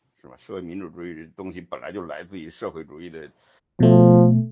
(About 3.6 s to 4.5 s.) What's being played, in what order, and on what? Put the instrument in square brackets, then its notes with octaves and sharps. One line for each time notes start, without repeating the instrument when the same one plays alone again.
[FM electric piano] B2 A3 [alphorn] F3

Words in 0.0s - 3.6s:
是吧？社会民主主义这东西本来就来自于社会主义的